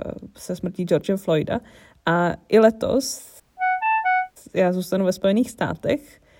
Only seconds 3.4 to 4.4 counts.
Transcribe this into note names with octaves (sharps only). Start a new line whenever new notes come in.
F#5
A5
F#5